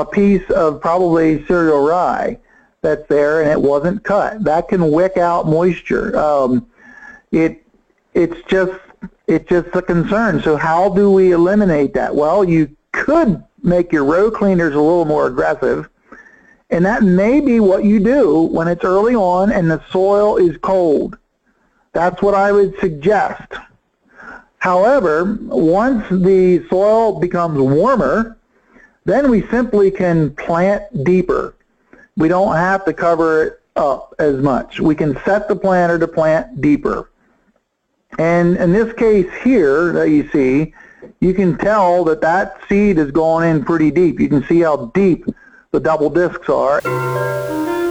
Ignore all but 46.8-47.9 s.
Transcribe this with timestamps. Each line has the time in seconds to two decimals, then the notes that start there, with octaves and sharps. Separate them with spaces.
46.85 C3 F#4 G4 B4
47.16 D5
47.49 D#4
47.67 F4